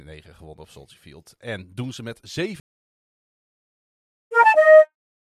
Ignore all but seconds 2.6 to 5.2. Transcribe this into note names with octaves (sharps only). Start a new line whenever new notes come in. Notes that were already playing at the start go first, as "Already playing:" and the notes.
A#4
A5
D#5